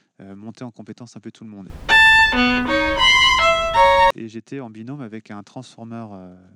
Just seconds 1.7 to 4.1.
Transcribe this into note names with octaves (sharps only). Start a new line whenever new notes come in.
A5
B3
D#4 C#5
B5 C6
E5
C#5 A#5